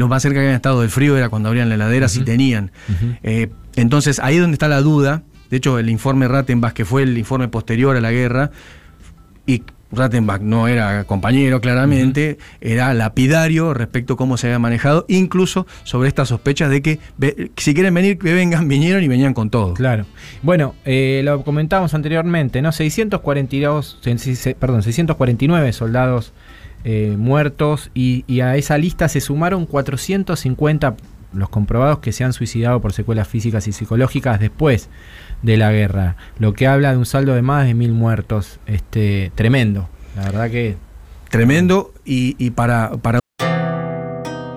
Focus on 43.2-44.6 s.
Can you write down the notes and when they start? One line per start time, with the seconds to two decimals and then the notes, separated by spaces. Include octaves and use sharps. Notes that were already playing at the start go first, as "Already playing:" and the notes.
43.39 E2 C3 E3 G4
44.25 D#4